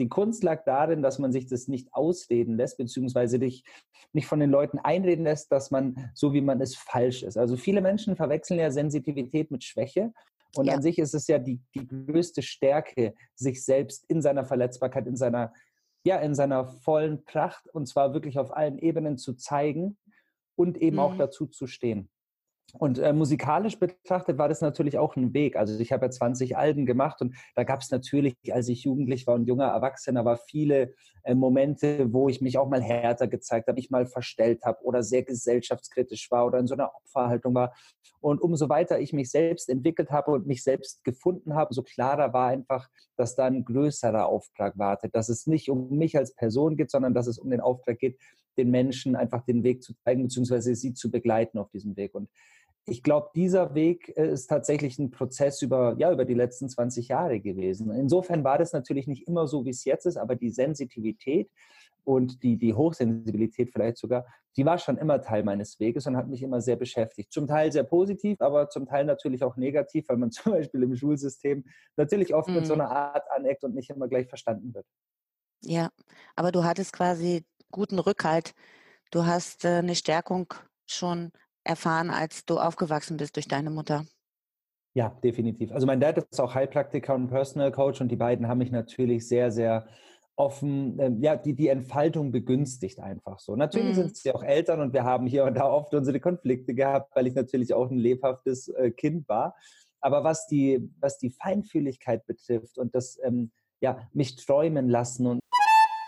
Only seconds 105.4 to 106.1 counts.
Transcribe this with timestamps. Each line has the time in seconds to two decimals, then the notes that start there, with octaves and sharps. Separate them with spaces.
105.54 B5
105.60 G#5
105.66 A5